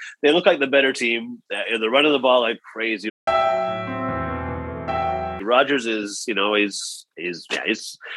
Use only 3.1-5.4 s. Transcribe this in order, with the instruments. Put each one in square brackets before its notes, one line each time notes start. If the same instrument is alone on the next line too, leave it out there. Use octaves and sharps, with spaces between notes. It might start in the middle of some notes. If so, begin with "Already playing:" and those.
[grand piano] F#4 [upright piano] E5 G5
[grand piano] F#3
A2
C4
E2
B2
E2
A3
[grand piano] F#4 [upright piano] E5 G5
[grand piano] F#3